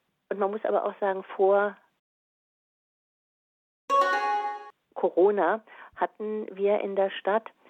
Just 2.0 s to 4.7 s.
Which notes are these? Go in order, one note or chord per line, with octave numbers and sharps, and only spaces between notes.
C#5
F#4
G#4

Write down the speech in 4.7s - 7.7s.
Corona hatten wir in der Stadt